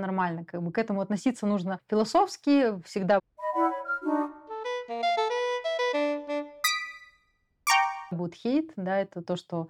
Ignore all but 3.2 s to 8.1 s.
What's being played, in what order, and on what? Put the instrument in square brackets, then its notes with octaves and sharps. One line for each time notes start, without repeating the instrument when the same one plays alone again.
[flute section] D#5 B5
E4 D5 F#5 B5
C#5 B5
F6
D4 D#4 F#4
[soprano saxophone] A4
B4
A#3
F5
A4
B4
E5
B4
D4
D4
[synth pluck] D#6 B6 D7
G5 A#5 C#6 D6